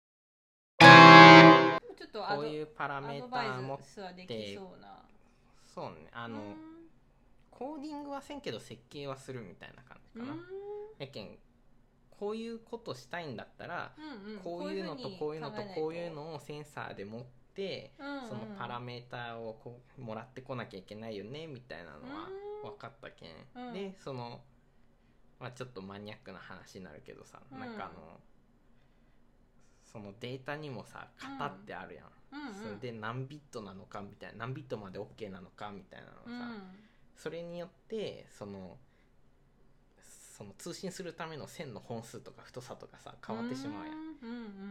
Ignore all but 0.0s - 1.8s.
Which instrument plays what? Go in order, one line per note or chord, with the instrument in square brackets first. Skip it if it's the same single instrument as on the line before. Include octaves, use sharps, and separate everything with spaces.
[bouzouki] C3 C#5 [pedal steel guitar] E3 [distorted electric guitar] D#4 G#5 [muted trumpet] C5